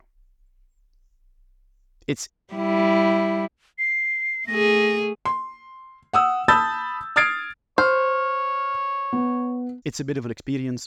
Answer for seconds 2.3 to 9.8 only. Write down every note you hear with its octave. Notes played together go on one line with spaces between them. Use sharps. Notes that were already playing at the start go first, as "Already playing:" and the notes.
G3 E4
C7
A3 G#4 A#6
C6
F#5 D#6 E6
A5 B5 D#6 E6 G6 A6
D#6 F6 G#6 A6 C7 D7
C5 C#5 F6
B3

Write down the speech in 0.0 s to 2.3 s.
know, it's